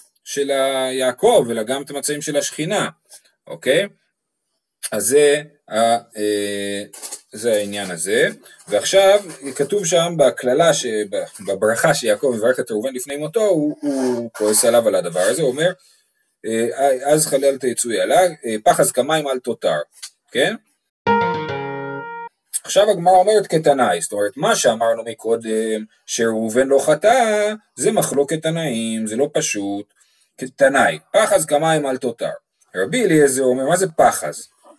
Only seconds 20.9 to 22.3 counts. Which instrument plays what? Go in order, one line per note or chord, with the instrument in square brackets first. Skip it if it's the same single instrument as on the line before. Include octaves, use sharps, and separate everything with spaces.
[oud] G#3 [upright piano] A#4
[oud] F3
D#3
C#3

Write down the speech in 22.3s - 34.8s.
עכשיו הגמרא אומרת כתנאי, זאת אומרת מה שאמרנו מקודם שראובן לא חטא זה מחלוקת תנאים, זה לא פשוט, כתנאי, פחז כמים אל תותר. רבי אליעזר אומר מה זה פחז?